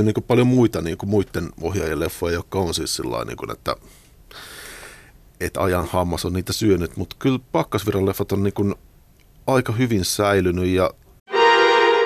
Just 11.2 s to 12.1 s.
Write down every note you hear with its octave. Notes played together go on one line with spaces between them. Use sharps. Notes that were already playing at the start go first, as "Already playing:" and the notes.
F4 G4 G#4 A#4 B4 A#5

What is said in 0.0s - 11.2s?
niin kuin paljon muita niin kuin muiden ohjaajien leffoja, jotka on siis sillä niin kuin, että, että ajan hammas on niitä syönyt, mutta kyllä pakkasvirran leffat on niin kuin aika hyvin säilynyt ja